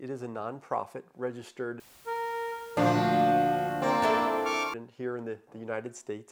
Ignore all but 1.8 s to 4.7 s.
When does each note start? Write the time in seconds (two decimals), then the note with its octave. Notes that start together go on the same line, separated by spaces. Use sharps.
2.07 A#4
2.77 D2 A#2 F3 D4 F#4
3.82 A#3 C4 D5
4.02 D4 E4 A4
4.45 C#6 D6 F6